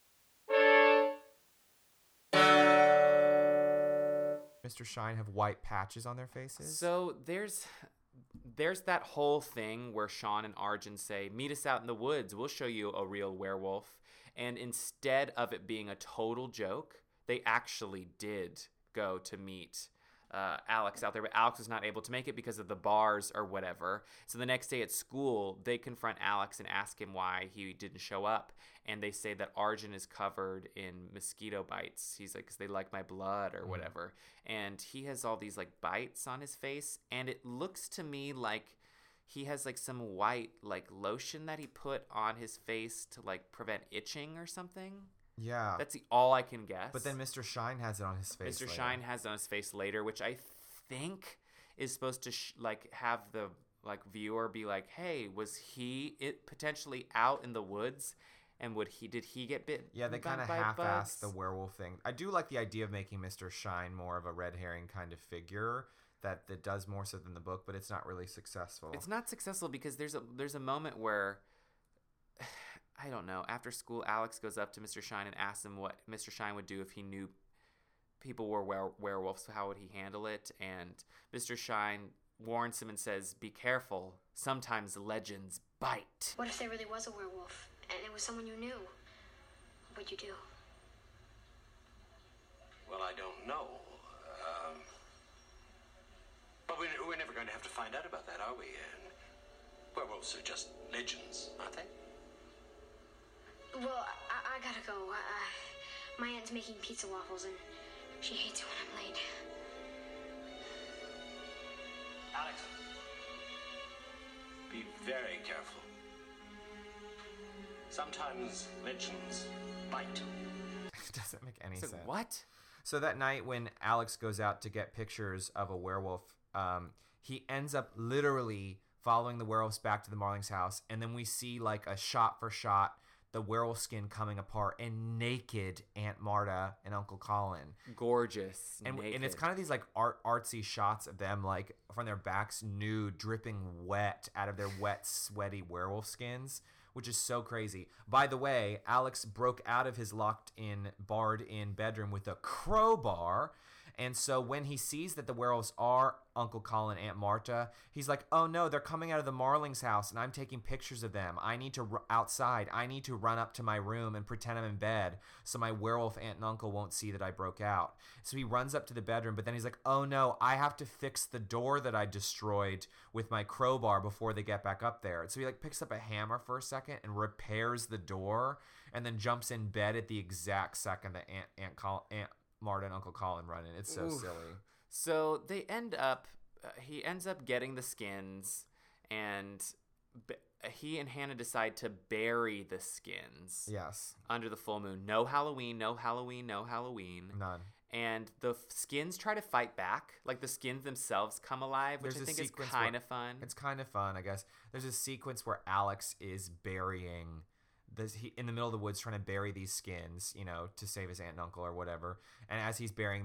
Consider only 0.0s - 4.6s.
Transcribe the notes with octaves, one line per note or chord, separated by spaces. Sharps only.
D4 A4 C#5
D3 F#3